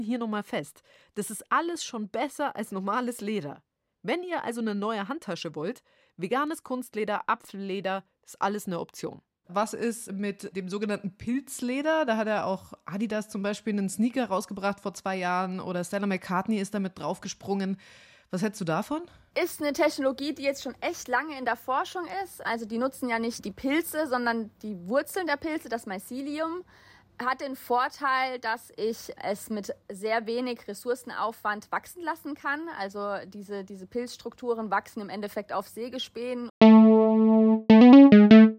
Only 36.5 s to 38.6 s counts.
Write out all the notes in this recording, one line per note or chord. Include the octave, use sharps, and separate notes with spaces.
A3
A3
B3
C#4
G#3
A3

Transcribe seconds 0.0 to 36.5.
hier nochmal fest, das ist alles schon besser als normales Leder. Wenn ihr also eine neue Handtasche wollt, veganes Kunstleder, Apfelleder, ist alles eine Option. Was ist mit dem sogenannten Pilzleder? Da hat er auch Adidas zum Beispiel einen Sneaker rausgebracht vor zwei Jahren oder Stella McCartney ist damit draufgesprungen. Was hättest du davon? Ist eine Technologie, die jetzt schon echt lange in der Forschung ist. Also die nutzen ja nicht die Pilze, sondern die Wurzeln der Pilze, das Mycelium. Hat den Vorteil, dass ich es mit sehr wenig Ressourcenaufwand wachsen lassen kann. Also diese, diese Pilzstrukturen wachsen im Endeffekt auf Sägespänen